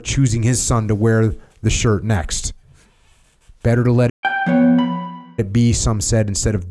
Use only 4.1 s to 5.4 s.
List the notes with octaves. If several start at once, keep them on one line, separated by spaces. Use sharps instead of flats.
G5
F3 B3 C#5
B5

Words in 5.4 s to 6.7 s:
it be, some said, instead of